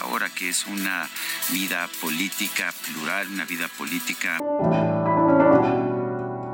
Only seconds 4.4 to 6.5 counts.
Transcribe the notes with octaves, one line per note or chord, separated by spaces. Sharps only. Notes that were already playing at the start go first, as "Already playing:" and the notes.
Already playing: D4
A2 E3 G3
E4
D4
C#4
D4
B2 G3 F#4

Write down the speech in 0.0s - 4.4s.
ahora que es una vida política plural, una vida política